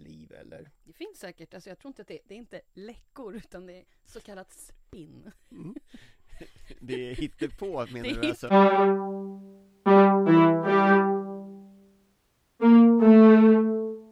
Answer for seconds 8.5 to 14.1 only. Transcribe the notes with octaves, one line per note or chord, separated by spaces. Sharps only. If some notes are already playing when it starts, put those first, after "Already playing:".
Already playing: G3
G3
E3 E4
G3 G4
A#3
A3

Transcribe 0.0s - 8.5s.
liv eller? Det finns säkert, alltså jag tror inte att det, det är inte läckor utan det är så kallat spinn. Det hittar på menar Det du är alltså?